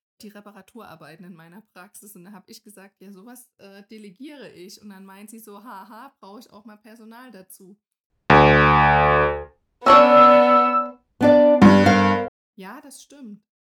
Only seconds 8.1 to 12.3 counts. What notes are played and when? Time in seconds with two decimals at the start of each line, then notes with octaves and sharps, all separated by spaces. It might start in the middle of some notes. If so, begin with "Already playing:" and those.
8.30 D2
9.86 B3 C#4 D4 C#5 D5 E6
11.21 B3 D4 D5
11.62 G2 G3
11.86 A#4 C5 F5